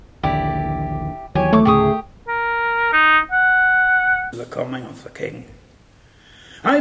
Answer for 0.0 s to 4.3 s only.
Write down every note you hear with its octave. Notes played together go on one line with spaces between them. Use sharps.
A#1 D#2 D3 E4 G4 D5
D#2 E3 F#3 G4 C#5 G#5
A3 C#6 D6
D2 A2 C#3 G4 G#4 C#6 D#6
A#4
D#4
F#5